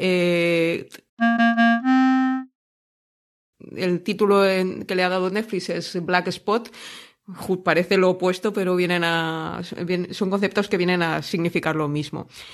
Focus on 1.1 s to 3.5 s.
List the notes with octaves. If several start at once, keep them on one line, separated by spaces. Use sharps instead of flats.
A#3
A#3
A#3
C4